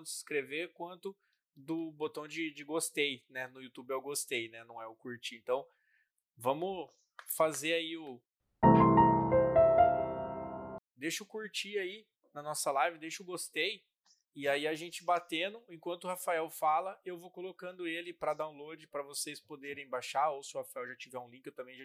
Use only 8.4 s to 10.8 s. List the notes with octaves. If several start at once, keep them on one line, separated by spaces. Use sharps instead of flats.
C2 C3 E3 A3 C4 A#5
C6
A#5
C5
E5
F5